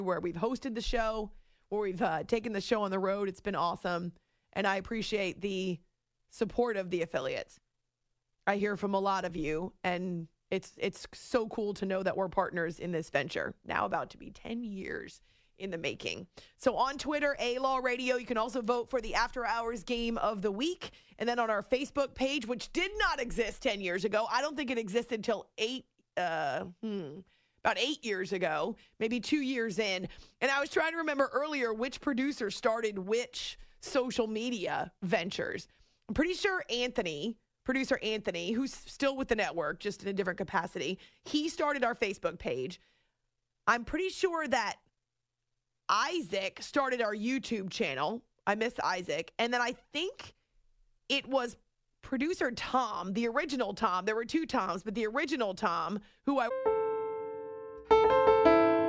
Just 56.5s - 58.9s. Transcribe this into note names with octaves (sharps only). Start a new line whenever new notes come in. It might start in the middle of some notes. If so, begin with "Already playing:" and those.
Already playing: C5
A4
A4
A4
C5
A4
E4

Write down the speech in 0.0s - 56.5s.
where we've hosted the show where we've uh, taken the show on the road. It's been awesome. And I appreciate the support of the affiliates. I hear from a lot of you, and it's it's so cool to know that we're partners in this venture. Now about to be 10 years in the making. So on Twitter, A Law Radio, you can also vote for the After Hours game of the week. And then on our Facebook page, which did not exist 10 years ago, I don't think it existed until eight, uh, hmm, about eight years ago, maybe two years in. And I was trying to remember earlier which producer started which social media ventures. I'm pretty sure Anthony, producer Anthony, who's still with the network, just in a different capacity, he started our Facebook page. I'm pretty sure that Isaac started our YouTube channel. I miss Isaac. And then I think it was producer Tom, the original Tom, there were two Toms, but the original Tom, who I